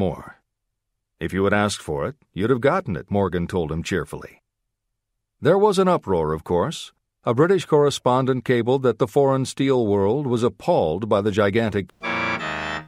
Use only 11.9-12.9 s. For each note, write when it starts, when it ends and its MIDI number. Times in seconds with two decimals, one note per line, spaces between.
12.03 12.35 41
12.03 12.35 46
12.03 12.35 55
12.03 12.35 64
12.03 12.35 73
12.03 12.35 86
12.39 12.77 39
12.39 12.77 56
12.39 12.77 75
12.39 12.77 76
12.39 12.77 93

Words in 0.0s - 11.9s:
more. If you had asked for it, you'd have gotten it, Morgan told him cheerfully. There was an uproar, of course. A British correspondent cabled that the foreign steel world was appalled by the gigantic